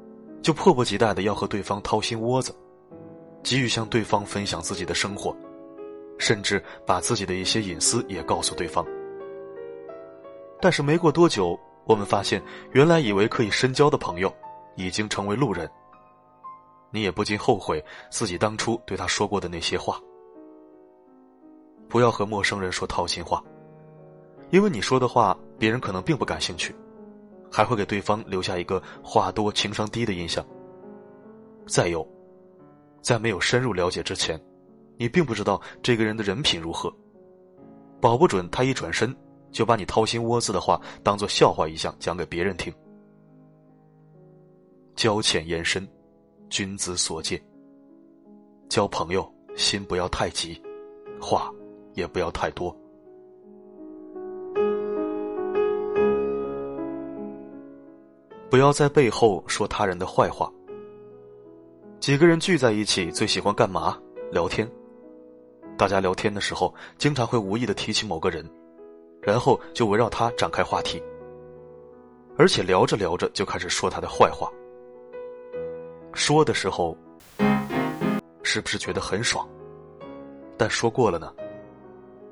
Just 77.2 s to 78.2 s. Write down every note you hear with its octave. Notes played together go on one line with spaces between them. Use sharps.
C#2 C#3 G#3 C4
C3 D#3 A#3 F4
C3 F3 G#3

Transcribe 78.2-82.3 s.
是不是觉得很爽？但说过了呢？